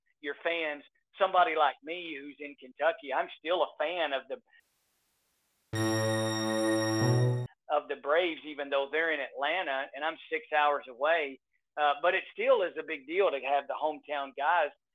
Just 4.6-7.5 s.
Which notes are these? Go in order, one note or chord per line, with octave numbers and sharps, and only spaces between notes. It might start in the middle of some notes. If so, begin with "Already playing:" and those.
A2 A#6
B2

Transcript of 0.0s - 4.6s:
your fans, somebody like me who's in Kentucky, I'm still a fan of the